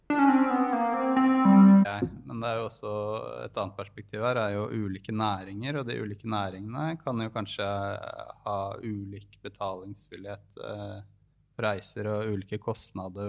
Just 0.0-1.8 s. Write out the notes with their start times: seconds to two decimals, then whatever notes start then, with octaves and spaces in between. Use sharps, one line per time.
0.10 D4
0.19 C#4
0.29 C4
0.50 B3
0.73 A#3
0.94 C4
1.16 C4
1.45 G3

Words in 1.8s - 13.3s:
jeg. Men det er jo også et annet perspektiv her, er jo ulike næringer. Og de ulike næringene kan jo kanskje ha ulik betalingsvillighet uh, reiser og ulike kostnader